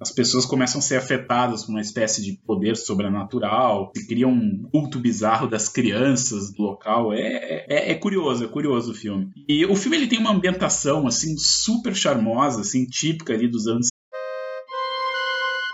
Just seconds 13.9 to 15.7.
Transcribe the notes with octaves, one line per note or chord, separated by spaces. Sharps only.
C5 D#5
B4 C5 C6
F#6